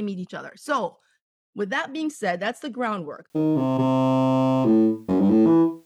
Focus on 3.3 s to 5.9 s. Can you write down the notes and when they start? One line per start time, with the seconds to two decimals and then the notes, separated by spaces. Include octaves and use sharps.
3.35 D#3
3.56 C3
3.78 C3
4.65 A2
5.08 F#2
5.20 G2
5.30 A2
5.46 E3